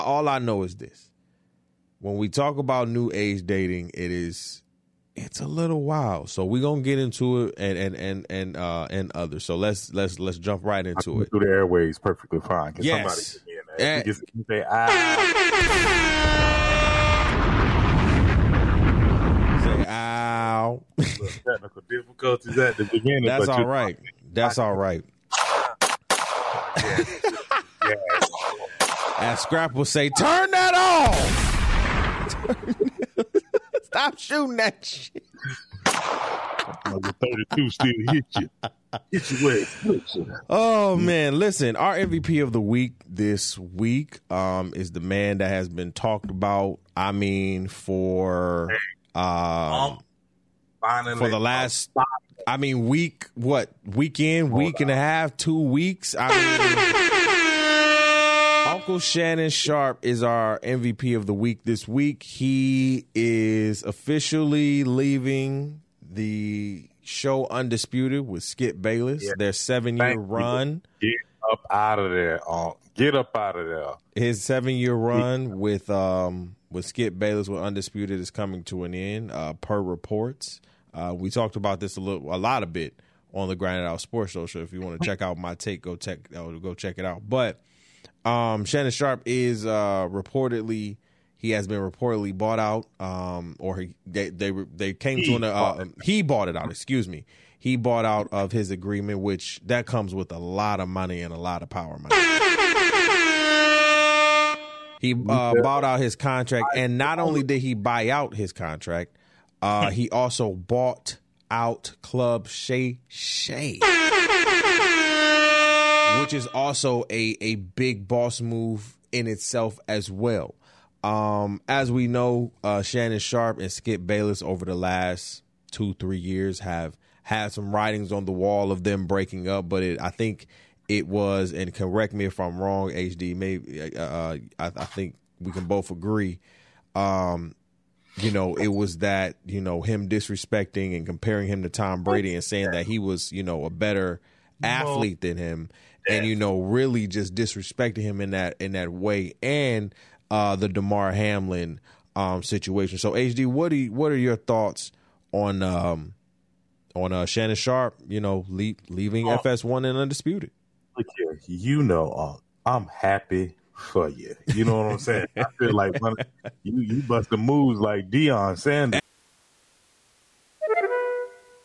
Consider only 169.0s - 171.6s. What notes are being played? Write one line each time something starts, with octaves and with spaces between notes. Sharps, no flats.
D#5
A4
F5
G4
B4